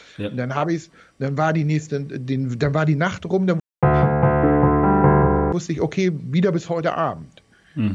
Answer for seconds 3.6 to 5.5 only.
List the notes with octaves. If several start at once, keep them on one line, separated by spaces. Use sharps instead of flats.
D2
D2
D2
D3
D2
G3
D2
D2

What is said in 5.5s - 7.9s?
wusste ich, okay, wieder bis heute Abend. Mhm.